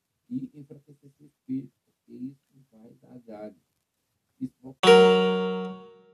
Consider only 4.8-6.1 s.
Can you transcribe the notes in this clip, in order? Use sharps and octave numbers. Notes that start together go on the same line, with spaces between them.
F#3 A#4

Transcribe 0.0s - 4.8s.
e enfraquecer seu espírito, porque isso vai dar galho. Isso